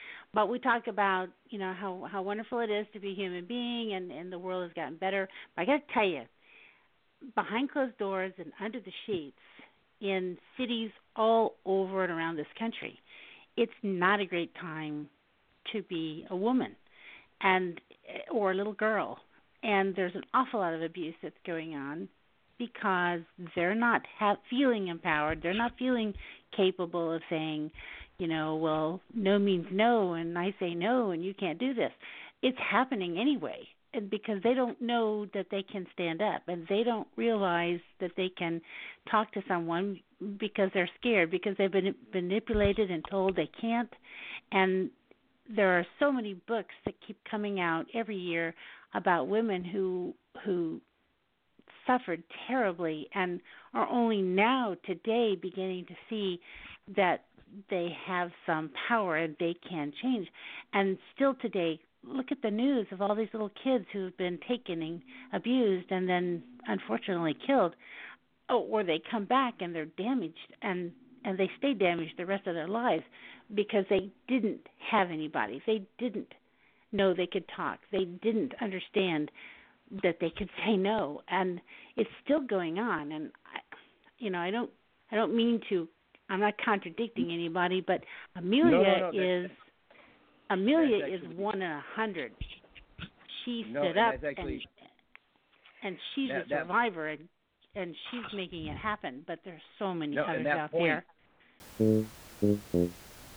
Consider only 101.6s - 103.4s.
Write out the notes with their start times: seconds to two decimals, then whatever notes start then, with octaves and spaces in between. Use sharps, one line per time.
101.79 A2
102.42 G#2
102.73 F2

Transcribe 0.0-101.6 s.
but we talk about you know how how wonderful it is to be a human being and and the world has gotten better. But i got to tell you behind closed doors and under the sheets in cities all over and around this country it's not a great time to be a woman and eh, or a little girl. And there's an awful lot of abuse that's going on because they're not ha- feeling empowered. They're not feeling capable of saying you know, well, no means no, and I say no, and you can't do this. It's happening anyway, and because they don't know that they can stand up, and they don't realize that they can talk to someone because they're scared, because they've been manipulated and told they can't, and there are so many books that keep coming out every year about women who who suffered terribly and are only now today beginning to see that they have some power and they can change. And still today, look at the news of all these little kids who've been taken and abused and then unfortunately killed. Oh, or they come back and they're damaged and and they stay damaged the rest of their lives because they didn't have anybody. They didn't know they could talk. They didn't understand that they could say no and it's still going on and I you know, I don't I don't mean to I'm not contradicting anybody, but Amelia no, no, no, is Amelia actually, is one in a hundred. She stood up actually, and and she's that, a survivor and and she's making it happen. But there's so many others out point, there.